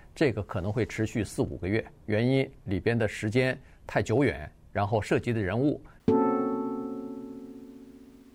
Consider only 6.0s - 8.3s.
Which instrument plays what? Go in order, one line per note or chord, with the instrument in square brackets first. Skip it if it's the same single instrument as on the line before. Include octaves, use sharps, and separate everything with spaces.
[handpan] A#3 C4 C#4 F#4 A4